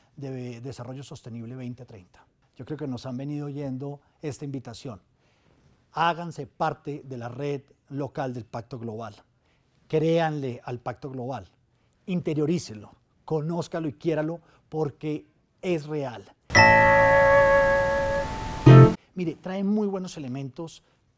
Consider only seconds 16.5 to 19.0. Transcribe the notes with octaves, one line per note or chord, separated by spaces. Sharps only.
A1 C#5 A5 A#6 B6
C3 F3 A3 D#4 A4